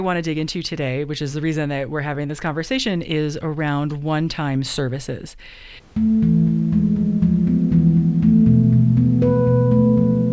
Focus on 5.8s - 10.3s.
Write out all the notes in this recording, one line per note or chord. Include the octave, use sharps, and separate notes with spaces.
A3
E3
E3
G#3
F3
F3
B3
E3
E3
A3
B2
B2
B3
B4
B2
A3
F3